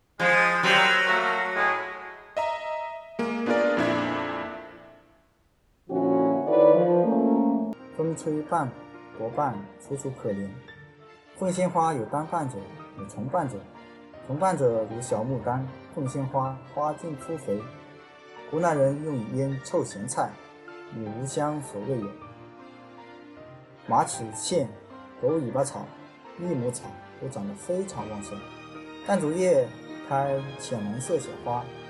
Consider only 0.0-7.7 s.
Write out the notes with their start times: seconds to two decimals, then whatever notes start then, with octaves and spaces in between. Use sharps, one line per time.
0.20 F3 G#3
0.63 F#3 G3 A#3 C4
1.06 A3 A#3 F#4
1.55 A2 G#3
2.37 D#5 E5 A#5
3.19 G#3 A#3
3.46 B3 D4 F4 G#4 A#4 D5
3.77 F2 A#2 D4 E4 E5 G#6
5.90 A#2 D3 F3 C#4 E4 F#4
6.47 D#3 E4 A4 B4 C#5 D5
6.75 F3
7.04 A3 A#3 C#4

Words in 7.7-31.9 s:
风吹半薄瓣，楚楚可怜。凤仙花有单瓣者，有重瓣者，重瓣者如小牡丹。凤仙花花茎粗肥，湖南人用以腌臭咸菜，与吴香所未有。马齿苋、狗尾巴草、益母草都长得非常旺盛。淡竹叶开浅蓝色小花，